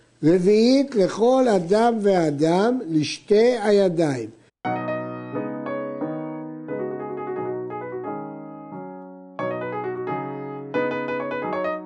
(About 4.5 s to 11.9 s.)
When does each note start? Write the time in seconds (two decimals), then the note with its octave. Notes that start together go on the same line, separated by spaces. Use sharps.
4.65 B2 F#3 B3 D#4 F#5
4.76 D#5
4.88 D#5
5.32 C#3 G#3 B3 D#4
5.66 C#5
6.01 D#3 B3 D#4
6.68 C#3 G#3 B3 D#4 B4
6.79 F#4
6.91 F#4
6.99 G#4
7.09 F#4
7.17 G#4
7.27 F#4
7.36 B2 F#3 D#4 G#4
7.45 F#4
7.70 G#4
7.81 B4
7.92 F#4
8.04 D#3 G#3 C#4 G#4
8.72 F#3 C#4
9.39 B2 F#3 D#4 C#5
9.51 D#5
9.61 B4
9.72 G#4
9.84 F#4
9.95 F#4
10.07 C#3 F#3 D#4 G#4
10.74 C#3 B3 D#4 B4
10.91 B4
11.08 B4
11.20 C#5
11.31 B4
11.42 F#3 D#4 G#4
11.53 C#5
11.64 D#5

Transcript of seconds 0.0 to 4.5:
רביעית לכל אדם ואדם לשתי הידיים.